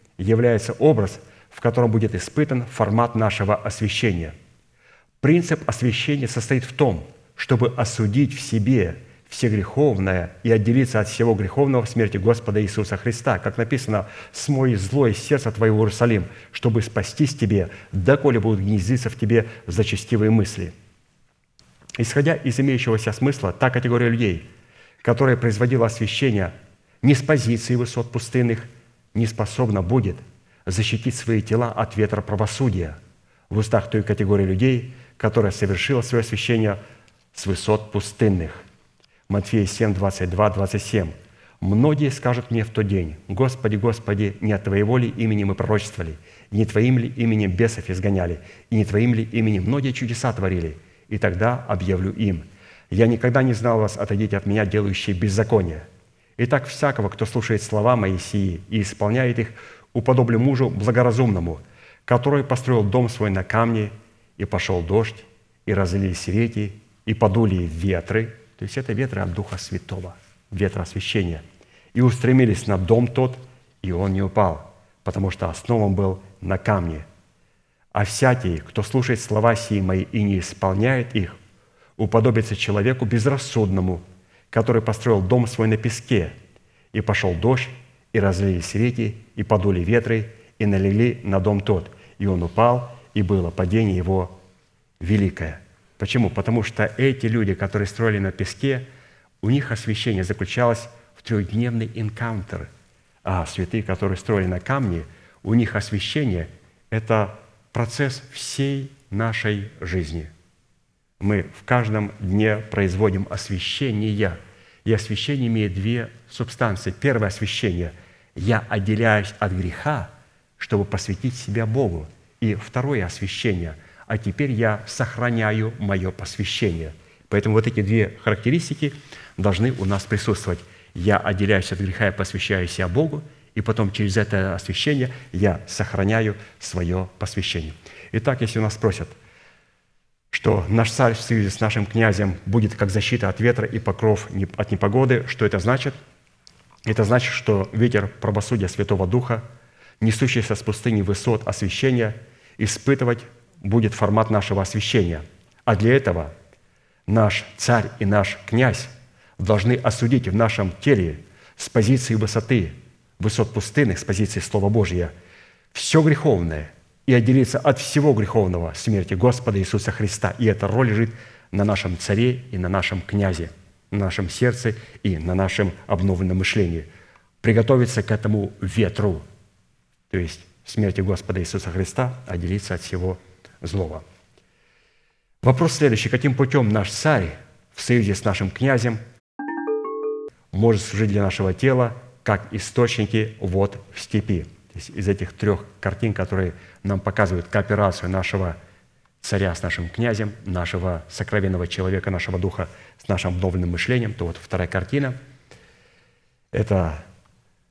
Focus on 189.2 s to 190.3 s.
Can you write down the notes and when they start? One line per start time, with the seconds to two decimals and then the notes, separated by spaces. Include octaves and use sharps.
189.39 D4
189.48 E4
189.57 D4
189.67 A4
189.84 G4
190.03 A4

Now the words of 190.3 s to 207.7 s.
может служить для нашего тела, как источники вод в степи? То есть из этих трех картин, которые нам показывают кооперацию нашего царя с нашим князем, нашего сокровенного человека, нашего духа с нашим обновленным мышлением, то вот вторая картина– это